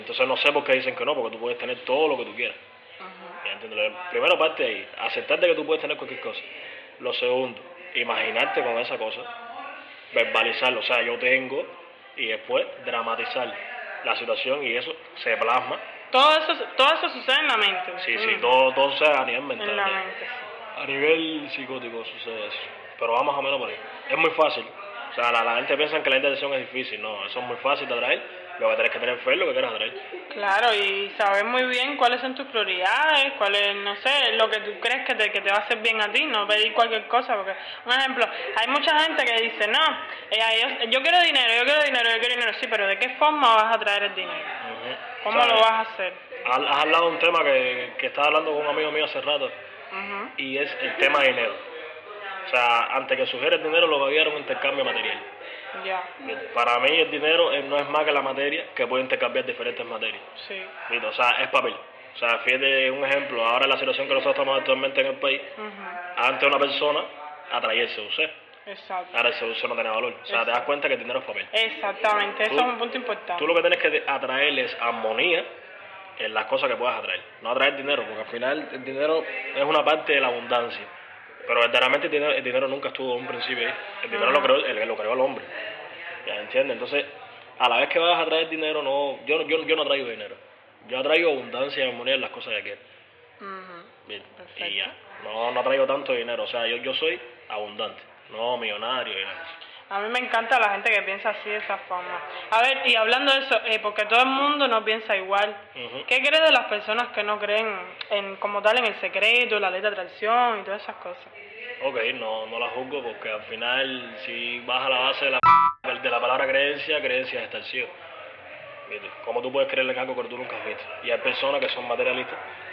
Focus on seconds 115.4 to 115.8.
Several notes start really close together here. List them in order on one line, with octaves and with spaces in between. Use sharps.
E6 B5 D6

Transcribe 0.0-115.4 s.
Entonces no sé por qué dicen que no, porque tú puedes tener todo lo que tú quieras. Primero parte de ahí, aceptarte que tú puedes tener cualquier cosa. Lo segundo, imaginarte con esa cosa, verbalizarlo, o sea, yo tengo, y después dramatizar la situación y eso se plasma. Todo eso, todo eso sucede en la mente. Sí, sí, Ujú. todo, todo sea a nivel mental. En la mente. A nivel psicótico sucede eso. Pero va más o menos por ahí. Es muy fácil. O sea, la, la gente piensa que la intención es difícil. No, eso es muy fácil de atraer. Lo que tienes que tener fe es lo que quieras atraer. Claro, y saber muy bien cuáles son tus prioridades, cuáles, no sé, lo que tú crees que te, que te va a hacer bien a ti, no pedir cualquier cosa, porque, un ejemplo, hay mucha gente que dice, no, eh, yo, yo quiero dinero, yo quiero dinero, yo quiero dinero, sí, pero ¿de qué forma vas a traer el dinero? ¿Cómo O sea, lo vas a hacer? Has, hablado de un tema que, que estaba hablando con un amigo mío hace rato. Y es el tema de dinero. O sea, antes que surgiera el dinero, lo que había era un intercambio material. Ya, Para mí el dinero eh, no es más que la materia que puede intercambiar diferentes materias. sí. O sea, es papel. O sea, fíjate un ejemplo, ahora la situación que nosotros estamos actualmente en el país, ujú, antes una persona atraía el CUC, Exacto. ahora el CUC no tiene valor. O sea, te das cuenta que el dinero es papel. Exactamente, eso es un punto importante. Tú lo que tienes que atraer es armonía en las cosas que puedas atraer. No atraer dinero, porque al final el dinero es una parte de la abundancia. Pero verdaderamente el dinero, el dinero nunca estuvo en un principio ahí. El dinero lo creó, el, lo creó el hombre. ¿Ya entiendes? Entonces, a la vez que vas a atraer dinero, no, yo, no- yo, yo no traigo dinero. Yo atraigo abundancia y armonía en las cosas. Ujú. Bien, Perfecto. Y ya. No, no traigo tanto dinero. O sea, yo, yo soy abundante, no millonario y nada. A mí me encanta la gente que piensa así de esa forma. A ver, y hablando de eso, eh, porque todo el mundo no piensa igual. ¿Qué crees de las personas que no creen en como tal en el secreto, la ley de atracción y todas esas cosas? Ok, no, no la juzgo porque al final, si vas a la base de la,